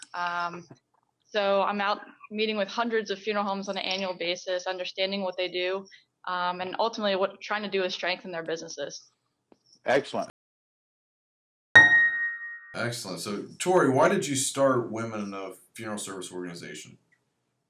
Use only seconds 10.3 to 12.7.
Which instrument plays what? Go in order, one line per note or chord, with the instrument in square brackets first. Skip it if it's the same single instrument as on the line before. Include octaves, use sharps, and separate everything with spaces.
[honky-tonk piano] A#6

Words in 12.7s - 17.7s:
Excellent. So, Tori, why did you start Women in the Funeral Service Organization?